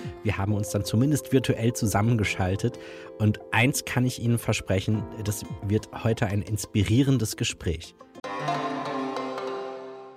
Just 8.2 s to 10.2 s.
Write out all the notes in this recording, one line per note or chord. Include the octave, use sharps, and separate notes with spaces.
G2 C4
D3
F4
C3 A3 D4
A2
C3 A3 D4
C4
G3
F3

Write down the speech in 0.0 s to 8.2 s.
wir haben uns dann zumindest virtuell zusammengeschaltet und eins kann ich Ihnen versprechen, das wird heute ein inspirierendes Gespräch.